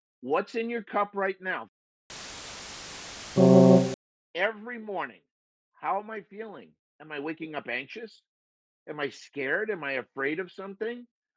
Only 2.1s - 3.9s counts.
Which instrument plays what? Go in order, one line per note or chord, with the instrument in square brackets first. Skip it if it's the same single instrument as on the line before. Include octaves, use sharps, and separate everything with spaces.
[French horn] C3 [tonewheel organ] F#3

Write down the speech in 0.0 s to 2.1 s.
What's in your cup right now?